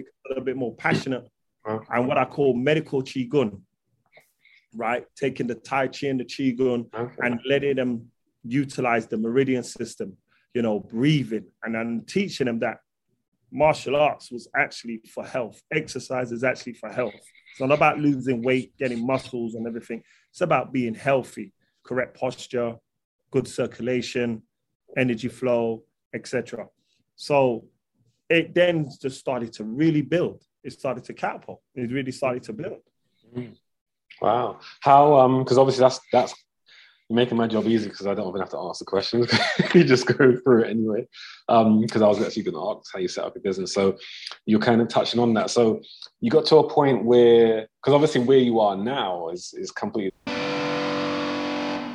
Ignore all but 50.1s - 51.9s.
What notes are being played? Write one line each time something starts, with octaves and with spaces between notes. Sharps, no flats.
B3 D4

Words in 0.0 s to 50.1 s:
a little bit more passionate and what I call medical qigong, right? Taking the Tai Chi and the qigong okay. and letting them utilize the meridian system, you know, breathing, and then teaching them that martial arts was actually for health. Exercise is actually for health. It's not about losing weight, getting muscles, and everything. It's about being healthy, correct posture, good circulation, energy flow, etc. So it then just started to really build it started to catapult. It really started to build. Mm. Wow. How um because obviously that's that's making my job easy because I don't even have to ask the questions. you just go through it anyway. Um, because I was actually going to ask how you set up your business. So you're kind of touching on that. So you got to a point where, because obviously where you are now is is completely